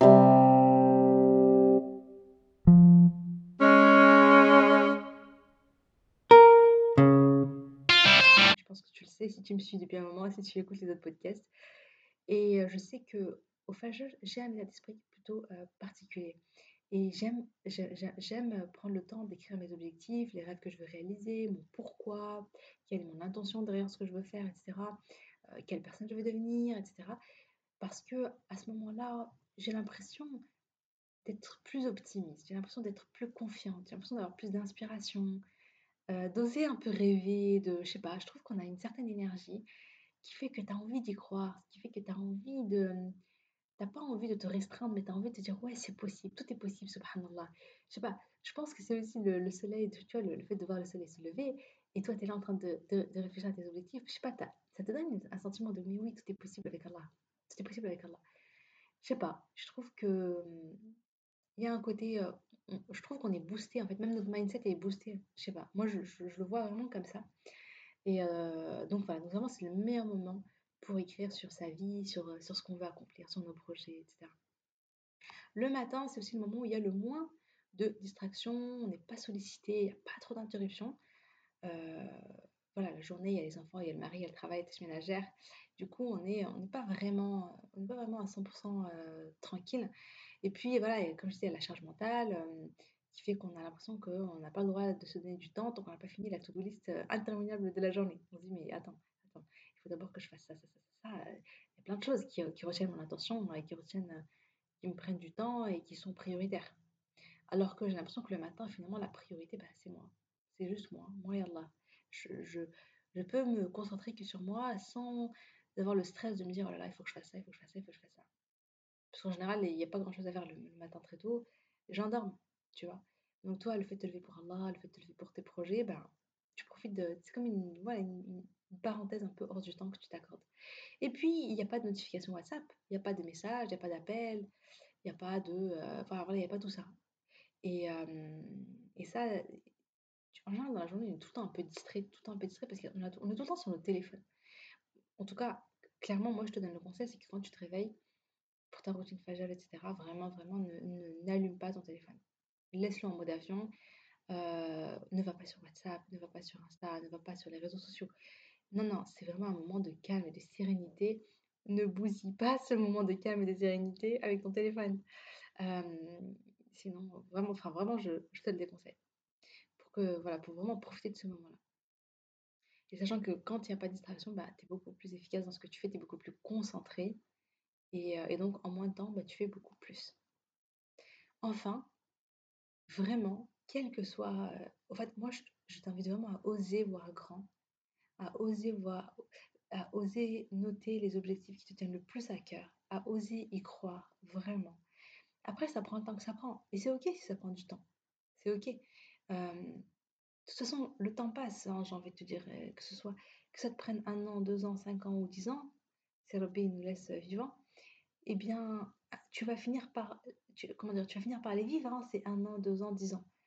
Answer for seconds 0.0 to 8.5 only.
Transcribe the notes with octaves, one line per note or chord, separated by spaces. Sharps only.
C3 G3
F3
G#3 C#4
A#4
C#3
F4
G3 E4
C5
A2 G3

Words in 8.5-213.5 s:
Je pense que tu le sais si tu me suis depuis un moment, si tu écoutes les autres podcasts. Et je sais que au Fajr, j'ai un état d'esprit plutôt particulier. Et j'aime, j'aime prendre le temps d'écrire mes objectifs, les rêves que je veux réaliser, mon pourquoi, quelle est mon intention derrière ce que je veux faire, etc. quelle personne je veux devenir, etc. Parce que à ce moment-là, j'ai l'impression d'être plus optimiste, j'ai l'impression d'être plus confiante, j'ai l'impression d'avoir plus d'inspiration, euh, d'oser un peu rêver, de, je sais pas, je trouve qu'on a une certaine énergie qui fait que tu as envie d'y croire, qui fait que tu as envie de... T'as pas envie de te restreindre, mais tu as envie de te dire, ouais, c'est possible, tout est possible, subhanallah. Je sais pas, je pense que c'est aussi le, soleil, tu vois, le, fait de voir le soleil se lever, et toi, tu es là en train de, de, réfléchir à tes objectifs. Je sais pas, ça te donne un sentiment de, mais oui, tout est possible avec Allah. Tout est possible avec Allah. Je sais pas, je trouve que il y a un côté, euh, je trouve qu'on est boosté, en fait, même notre mindset est boosté. Je sais pas, moi je, le vois vraiment comme ça. Et euh, donc voilà, donc vraiment c'est le meilleur moment pour écrire sur sa vie, sur, euh, sur ce qu'on veut accomplir, sur nos projets, etc. Le matin, c'est aussi le moment où il y a le moins de distractions, on n'est pas sollicité, il n'y a pas trop d'interruptions voilà, la journée, il y a les enfants, il y a le mari, il y a le travail, les ménagères. Du coup, on n'est on pas, vraiment, pas vraiment à 100% euh, tranquille. Et puis, voilà, comme je disais, il y a la charge mentale euh, qui fait qu'on a l'impression qu'on n'a pas le droit de se donner du temps tant qu'on n'a pas fini la to-do list euh, interminable de la journée. On se dit, mais attends, attends, il faut d'abord que je fasse ça, ça, ça, ça. Il y a plein de choses qui, qui retiennent mon attention et qui retiennent, qui me prennent du temps et qui sont prioritaires. Alors que j'ai l'impression que le matin, finalement, la priorité, bah, c'est moi. C'est juste moi, moi et Allah je, peux me concentrer que sur moi sans avoir le stress de me dire oh là là, il faut que je fasse ça, il faut que je fasse ça, il faut que je fasse ça. Parce qu'en général, il n'y a pas grand chose à faire le, matin très tôt. Dorment, tu vois. Donc, toi, le fait de te lever pour Allah, le fait de te lever pour tes projets, ben, tu profites de. C'est comme une, voilà, une, parenthèse un peu hors du temps que tu t'accordes. Et puis, il n'y a pas de notification WhatsApp, il n'y a pas de message, il n'y a pas d'appel, il n'y a pas de. Euh, enfin, voilà, il n'y a pas tout ça. Et, euh, et ça, en général, dans la journée, on est tout le temps un peu distrait, tout le temps un peu distrait parce qu'on est tout le temps sur notre téléphone. En tout cas, clairement, moi, je te donne le conseil, c'est que quand tu te réveilles, pour ta routine faciale, etc., vraiment, vraiment, ne, n'allume pas ton téléphone. Laisse-le en mode avion. Euh, ne va pas sur WhatsApp, ne va pas sur Insta, ne va pas sur les réseaux sociaux. Non, non, c'est vraiment un moment de calme et de sérénité. Ne bousille pas ce moment de calme et de sérénité avec ton téléphone. Euh, sinon, vraiment, enfin, vraiment, je, je te le déconseille. Voilà, pour vraiment profiter de ce moment-là. Et sachant que quand il n'y a pas de distraction, bah, tu es beaucoup plus efficace dans ce que tu fais, tu es beaucoup plus concentré. Et, euh, et, donc, en moins de temps, bah, tu fais beaucoup plus. Enfin, vraiment, quel que soit... Euh, en fait, moi, je, je t'invite vraiment à oser voir grand, à oser voir, à oser noter les objectifs qui te tiennent le plus à cœur, à oser y croire, vraiment. Après, ça prend le temps que ça prend. Et c'est OK si ça prend du temps. C'est OK. De toute façon, le temps passe, hein, j'ai envie de te dire, euh, que ce soit que ça te prenne un an, deux ans, cinq ans ou dix ans, si Rabbi nous laisse euh, vivants, eh bien, tu vas finir par, comment dire, tu vas finir par les vivre. Hein, c'est un an, deux ans, dix ans.